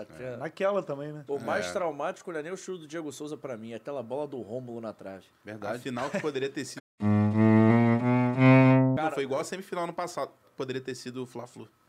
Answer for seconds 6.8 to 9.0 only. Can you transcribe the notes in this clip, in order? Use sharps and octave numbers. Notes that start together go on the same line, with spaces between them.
G#2
A2
A#2
B2
C3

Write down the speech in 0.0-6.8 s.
aquela- aquela- Naquela também, né? O mais É. traumático não é nem o chute do Diego Souza pra mim, é aquela bola do Rômulo na trave. A Verdade. final que poderia ter sido.